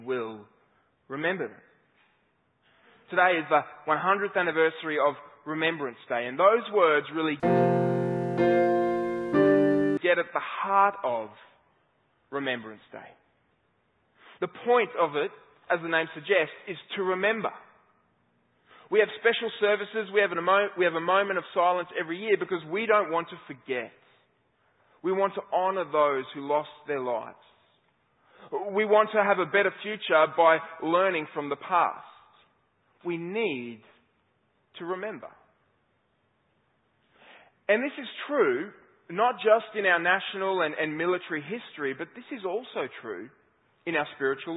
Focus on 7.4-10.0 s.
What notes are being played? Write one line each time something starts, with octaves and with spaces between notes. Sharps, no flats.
C3 F3 A#3
A#3 F4 C5
D3 G3 D4 G4 D5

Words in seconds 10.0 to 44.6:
get at the heart of Remembrance Day. The point of it, as the name suggests, is to remember. We have special services, we have, we have a moment of silence every year because we don't want to forget. We want to honour those who lost their lives. We want to have a better future by learning from the past. We need to remember. And this is true not just in our national and, and military history, but this is also true in our spiritual